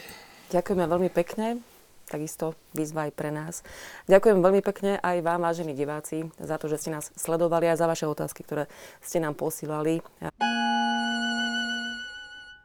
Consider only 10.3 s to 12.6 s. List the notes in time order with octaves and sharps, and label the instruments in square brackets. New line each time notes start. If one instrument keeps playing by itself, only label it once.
[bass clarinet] A#3 [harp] G#5 [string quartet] F#6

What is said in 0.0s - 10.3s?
Ďakujeme veľmi pekne. Takisto výzva aj pre nás. Ďakujem veľmi pekne aj vám, vážení diváci, za to, že ste nás sledovali a za vaše otázky, ktoré ste nám posílali.